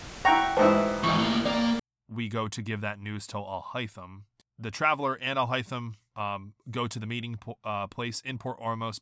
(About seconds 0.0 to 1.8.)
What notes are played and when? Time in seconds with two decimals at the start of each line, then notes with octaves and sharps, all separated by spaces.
0.25 E4 F#5 G5 A#5 C#6
0.57 A1 G#2 E4 B4 C5 A5
1.03 A1 G#2 E3 C#6
1.19 A2 A#3
1.46 A#3 D5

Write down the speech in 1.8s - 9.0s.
we go to give that news to Alhaitham. The traveler and Alhaitham um, go to the meeting po- uh, place in Port Ormos,